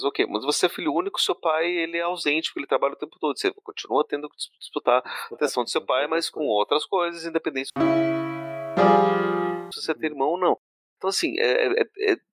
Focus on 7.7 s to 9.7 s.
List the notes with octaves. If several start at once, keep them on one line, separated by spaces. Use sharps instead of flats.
C#3 E4
F3 G3 F4 G#4 D5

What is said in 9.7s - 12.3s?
se você uhum. tem irmão ou não. Então, assim, é, é, é,